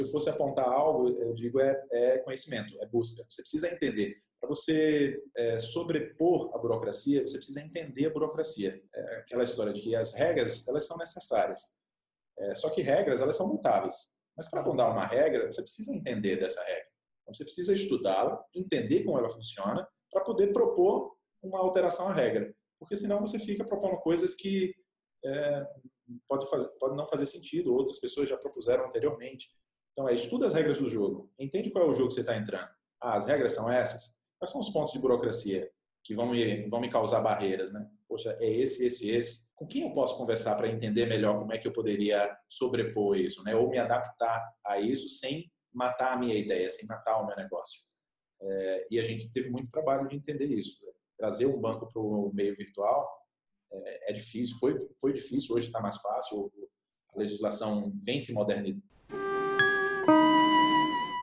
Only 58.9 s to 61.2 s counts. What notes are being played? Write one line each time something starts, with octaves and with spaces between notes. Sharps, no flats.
G4
G#6
D#4 B5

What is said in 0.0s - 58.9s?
eu fosse apontar algo, eu digo é, é conhecimento, é busca. Você precisa entender. Para você é, sobrepor a burocracia, você precisa entender a burocracia. É aquela história de que as regras elas são necessárias. É, só que regras elas são mutáveis. Mas para mudar uma regra, você precisa entender dessa regra. Então, você precisa estudá-la, entender como ela funciona, para poder propor uma alteração à regra. Porque senão você fica propondo coisas que é, pode, fazer, pode não fazer sentido, outras pessoas já propuseram anteriormente. Então, é estuda as regras do jogo, entende qual é o jogo que você está entrando. Ah, as regras são essas? Quais são os pontos de burocracia que vão me, vão me causar barreiras, né? Poxa, é esse, esse, esse. Com quem eu posso conversar para entender melhor como é que eu poderia sobrepor isso, né? Ou me adaptar a isso sem matar a minha ideia, sem matar o meu negócio. É, e a gente teve muito trabalho de entender isso. Trazer um banco para o meio virtual é, é, difícil, foi, foi difícil, hoje está mais fácil. A legislação vem se, moderni,